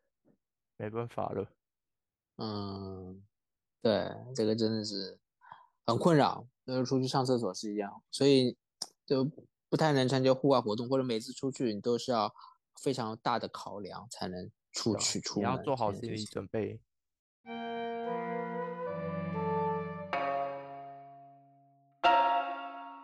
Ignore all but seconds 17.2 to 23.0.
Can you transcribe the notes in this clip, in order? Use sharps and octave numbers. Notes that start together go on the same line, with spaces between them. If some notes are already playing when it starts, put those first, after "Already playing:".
A#3 G5
F3 B4
F#2 E3 D5
A4
C#3
C#4 E5 F5 A#5